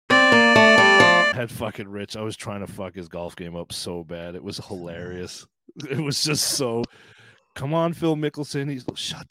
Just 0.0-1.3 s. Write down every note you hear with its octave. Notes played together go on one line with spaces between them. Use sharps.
C4 D5
A#3
A3
G3
F3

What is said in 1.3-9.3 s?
had fucking Rich. I was trying to fuck his golf game up so bad. It was hilarious. It was just so. Come on, Phil Mickelson. He's shut